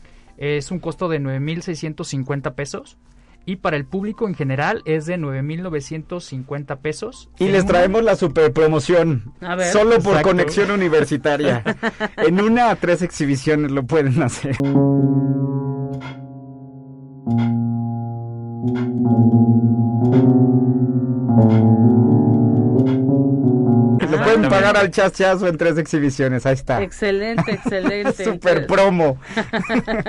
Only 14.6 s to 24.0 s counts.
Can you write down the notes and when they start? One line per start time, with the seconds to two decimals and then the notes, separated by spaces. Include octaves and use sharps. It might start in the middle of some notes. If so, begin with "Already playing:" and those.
Already playing: C#3
14.75 C#3
14.98 C3
17.27 A#2
18.63 B2
18.98 B2
19.05 A#2
19.12 A2
19.20 A#2
19.32 A#2
20.01 B2
20.12 C3
20.25 B2
21.28 A#2
21.38 A2
21.61 A#2
21.83 B2
22.06 D3
22.29 A#2
22.52 B2
22.75 C3
23.08 C#3
23.43 B2
23.66 A#2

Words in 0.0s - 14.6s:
es un costo de 9.650 pesos y para el público en general es de 9.950 pesos. Y les traemos la super promoción, solo por conexión universitaria. en una a tres exhibiciones lo pueden hacer.